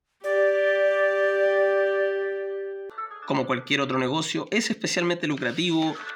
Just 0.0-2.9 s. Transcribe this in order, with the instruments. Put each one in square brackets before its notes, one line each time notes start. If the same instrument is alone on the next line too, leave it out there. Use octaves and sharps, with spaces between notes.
[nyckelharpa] G4 [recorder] D5